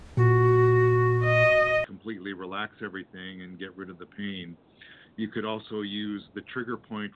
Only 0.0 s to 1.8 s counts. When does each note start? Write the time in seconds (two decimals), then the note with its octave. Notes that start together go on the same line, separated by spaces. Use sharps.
0.17 A#2 F#4
1.24 D#5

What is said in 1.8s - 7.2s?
completely relax everything and get rid of the pain, you could also use the trigger point